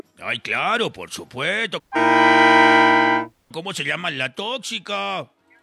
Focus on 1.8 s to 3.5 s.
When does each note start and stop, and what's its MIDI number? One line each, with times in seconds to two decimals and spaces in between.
1.94 3.20 46
1.94 3.20 63
1.94 3.20 64
1.94 3.20 70
1.94 3.20 79
1.94 3.20 83